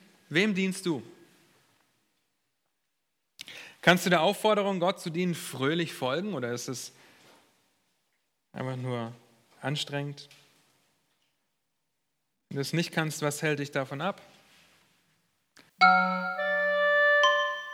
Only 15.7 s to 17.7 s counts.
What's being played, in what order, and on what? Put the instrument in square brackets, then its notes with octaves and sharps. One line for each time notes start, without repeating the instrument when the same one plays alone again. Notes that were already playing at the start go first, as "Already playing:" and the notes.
[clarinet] F#3 [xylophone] F#5 E6 F6
[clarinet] D5
[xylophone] C6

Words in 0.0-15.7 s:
wem dienst du? Kannst du der Aufforderung, Gott zu dienen, fröhlich folgen oder ist es einfach nur anstrengend? Wenn du es nicht kannst, was hält dich davon ab?